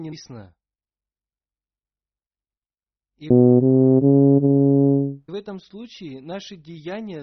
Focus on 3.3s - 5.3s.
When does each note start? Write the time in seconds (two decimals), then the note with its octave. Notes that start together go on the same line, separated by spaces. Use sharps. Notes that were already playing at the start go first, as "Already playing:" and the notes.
Already playing: B2
3.62 C3
4.02 C#3
4.41 C#3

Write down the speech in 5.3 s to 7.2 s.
в этом случае наши деяния